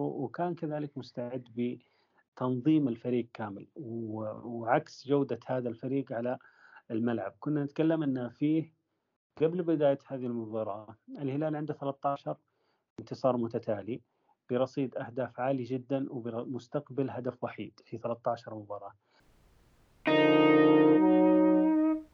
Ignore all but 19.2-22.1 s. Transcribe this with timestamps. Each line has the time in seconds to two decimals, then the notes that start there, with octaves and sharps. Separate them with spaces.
20.07 D3 F3 D#4 A#4
20.98 F#3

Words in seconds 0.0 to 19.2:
وكان كذلك مستعد بتنظيم الفريق كامل وعكس جودة هذا الفريق على الملعب. كنا نتكلم إن فيه قبل بداية هذه المباراة الهلال عنده 13 انتصار متتالي برصيد أهداف عالي جدا ومستقبل هدف وحيد في 13 مباراة.